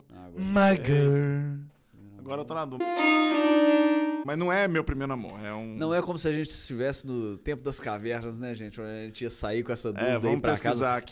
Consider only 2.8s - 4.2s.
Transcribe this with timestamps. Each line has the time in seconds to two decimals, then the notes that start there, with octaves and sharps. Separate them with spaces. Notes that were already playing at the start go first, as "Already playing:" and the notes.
Already playing: F4
2.97 D#4
3.31 D4 D#4